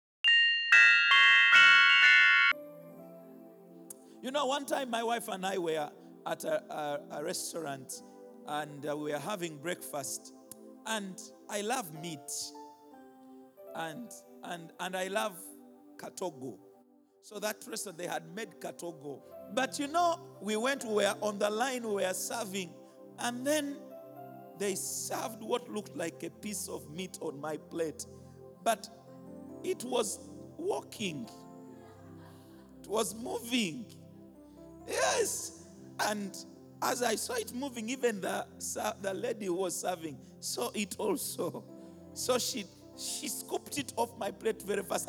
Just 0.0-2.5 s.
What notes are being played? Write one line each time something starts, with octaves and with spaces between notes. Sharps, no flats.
A#6 F7
F6 G6 G#6 A#6 B6 E7
C#6 C7 G7
F6 F#6 A#6 C#7 E7 F#7
F7
F#6 A6 C7 C#7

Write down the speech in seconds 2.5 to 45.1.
You know, one time my wife and I were at a, a, a restaurant and uh, we were having breakfast, and I love meat, and, and, and I love katogo. So that restaurant, they had made katogo. But you know, we went, we were on the line, we were serving, and then they served what looked like a piece of meat on my plate. But it was walking, it was moving. Yes. And as I saw it moving, even the, the lady who was serving saw it also. So she, she scooped it off my plate very fast.